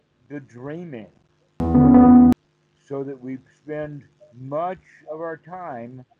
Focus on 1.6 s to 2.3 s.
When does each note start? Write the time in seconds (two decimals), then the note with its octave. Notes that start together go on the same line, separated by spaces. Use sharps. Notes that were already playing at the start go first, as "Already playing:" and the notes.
Already playing: E2
1.75 D3 B3
1.85 C#4
1.94 B3
2.00 E2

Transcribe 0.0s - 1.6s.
the dreaming,